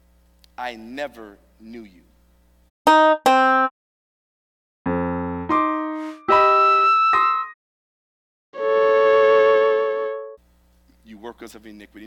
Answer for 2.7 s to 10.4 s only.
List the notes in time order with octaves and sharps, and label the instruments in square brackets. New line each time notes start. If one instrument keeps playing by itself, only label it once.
[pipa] D#4
C4
[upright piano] F2
D#4 C6 D6
[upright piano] G4 D#5 B5 [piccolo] E6
[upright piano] C6 D#6 A#6
[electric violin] A4 C#5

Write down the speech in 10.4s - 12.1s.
you workers of iniquity.